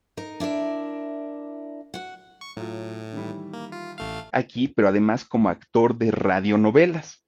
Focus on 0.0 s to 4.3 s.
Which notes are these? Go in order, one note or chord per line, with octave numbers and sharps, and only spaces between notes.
D#4 A#4
D4 E4 A#4 D5
F#4 F#5
C#6
A2 F#3 F4
D#3 E3 G3
A#3
F4
A1 A3 F5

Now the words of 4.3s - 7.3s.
aquí, pero además como actor de radionovelas.